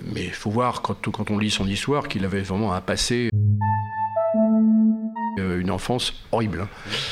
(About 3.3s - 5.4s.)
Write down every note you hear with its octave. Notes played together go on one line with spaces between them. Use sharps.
G#2
A5
E5
A3
A#5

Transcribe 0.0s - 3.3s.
mais il faut voir, quand, quand on lit son histoire, qu'il avait vraiment un passé,